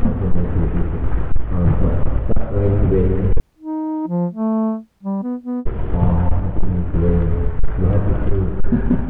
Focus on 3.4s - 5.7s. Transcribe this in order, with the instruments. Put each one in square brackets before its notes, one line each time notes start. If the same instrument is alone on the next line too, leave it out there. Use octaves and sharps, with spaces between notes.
[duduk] D#4
F3
A3
G3
B3
B3